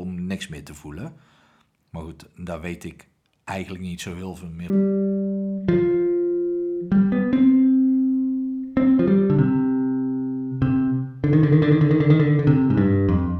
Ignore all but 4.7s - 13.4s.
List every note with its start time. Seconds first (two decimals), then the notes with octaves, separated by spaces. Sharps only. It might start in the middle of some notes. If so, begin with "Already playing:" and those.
Already playing: G3
5.68 F3
6.92 G3
7.12 B3
7.33 C4
8.77 C4
8.99 F3
9.08 G3
9.30 D3
9.39 C3
10.62 C3
11.24 D3
11.33 D#3
11.43 D3
11.52 D#3
11.62 D3
11.72 D#3
11.81 D3
11.91 D#3
12.00 D3
12.10 D#3
12.20 D3
12.39 D3
12.47 C3
12.70 G#2
12.77 G2
13.09 F2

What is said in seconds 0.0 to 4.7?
om niks meer te voelen. Maar goed, daar weet ik eigenlijk niet zo heel veel meer